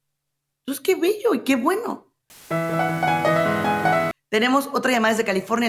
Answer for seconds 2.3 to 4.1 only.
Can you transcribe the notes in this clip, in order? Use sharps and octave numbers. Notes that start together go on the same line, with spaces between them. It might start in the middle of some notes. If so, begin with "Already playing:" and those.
E3 E5
E3 E5
F#5
E3
F#5
E3 G#5
E3 D#5
E5
G#2
G#2 G#5
E3 F#5
E5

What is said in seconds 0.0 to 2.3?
Entonces, qué bello y qué bueno.